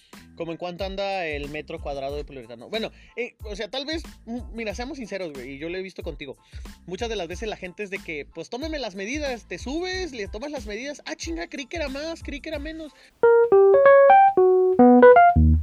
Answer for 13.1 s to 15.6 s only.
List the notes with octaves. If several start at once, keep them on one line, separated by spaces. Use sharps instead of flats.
A#4
G4
C#5
C#5
G5
F#4
B3
B4
F5
D#2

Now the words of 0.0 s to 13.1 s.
como en cuánto anda el metro cuadrado de poliuretano. Bueno, eh, o sea, tal vez, mm, mira, seamos sinceros, güey, y yo lo he visto contigo. Muchas de las veces la gente es de que, pues tómeme las medidas, te subes, le tomas las medidas, ah, chinga, creí que era más, creí que era menos,